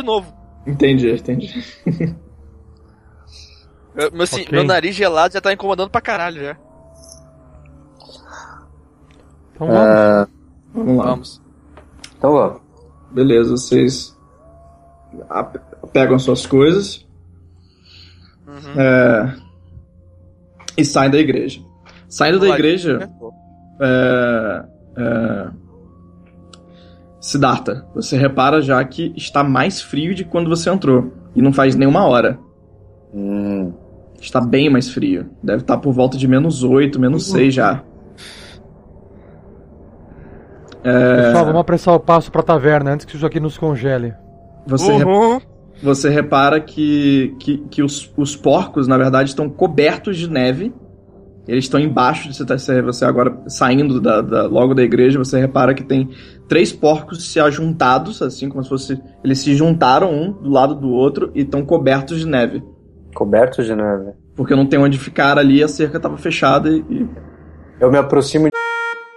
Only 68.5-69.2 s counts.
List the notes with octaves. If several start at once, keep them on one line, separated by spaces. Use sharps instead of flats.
A#4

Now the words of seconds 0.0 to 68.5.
novo. Entendi, entendi. Eu- meu, assim, Ok. meu nariz gelado já tá incomodando pra caralho já. Então vamos. Ah, Vamos lá. Vamos. então vamos. Beleza, vocês pegam suas coisas Uhum. é, e saem da igreja. Saindo da igreja, é, é, Siddhartha, você repara já que está mais frio de quando você entrou. E não faz nenhuma hora. Hum, Está bem mais frio. Deve estar por volta de menos 8, menos 6 já. Pessoal, vamos apressar o passo pra taverna antes que isso aqui nos congele. Você, re- Uhum. você repara que, que, que os, os porcos, na verdade, estão cobertos de neve. Eles estão embaixo de você, tá- você você agora saindo da, da- logo da igreja. Você repara que tem três porcos se ajuntados, assim como se fosse. Eles se juntaram um do lado do outro e estão cobertos de neve. coberto de neve. Porque não tem onde ficar ali, a cerca estava fechada e, e Eu me aproximo